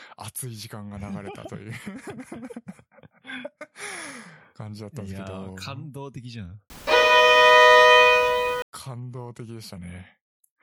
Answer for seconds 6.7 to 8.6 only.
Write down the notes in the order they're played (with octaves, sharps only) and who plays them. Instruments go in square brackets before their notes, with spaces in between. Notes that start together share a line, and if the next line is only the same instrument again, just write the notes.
[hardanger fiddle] B4 D#5